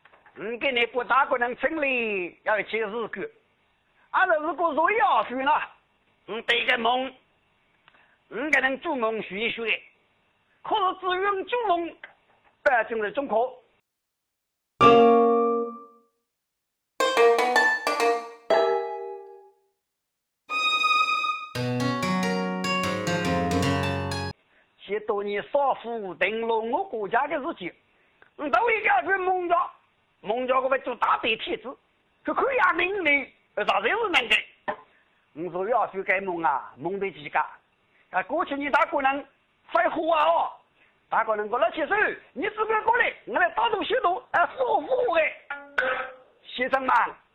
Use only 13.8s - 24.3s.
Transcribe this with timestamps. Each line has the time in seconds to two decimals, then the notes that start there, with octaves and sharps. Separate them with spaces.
14.81 A#3 C#4 A#4 D6 E7
17.00 C5
17.17 A#3
17.38 B3
17.56 A5
17.87 D4
18.00 A#3
18.50 G4 A#4 E5 G#5
20.52 D#6
21.55 B2
21.80 C#4
22.02 F#3
22.23 A#4
22.64 C#5
22.83 G#2
23.07 F3
23.25 F2
23.51 F#2
23.62 C#3
23.83 A5
24.11 G#5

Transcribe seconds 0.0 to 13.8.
我跟你不大可能村里要去日过。俺说如果若要去呢，你得个梦，你给能做梦学一学。可是至于做梦，毕竟是中科，